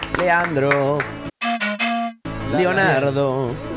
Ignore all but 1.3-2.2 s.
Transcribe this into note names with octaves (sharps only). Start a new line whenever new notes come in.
A#3
G#3
A#3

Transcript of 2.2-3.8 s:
Leonardo.